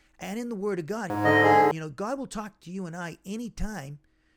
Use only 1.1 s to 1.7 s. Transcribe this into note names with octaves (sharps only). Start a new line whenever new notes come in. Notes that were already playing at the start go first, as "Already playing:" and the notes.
Already playing: G#2
D3 D#5
G#4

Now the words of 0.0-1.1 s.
and in the Word of God.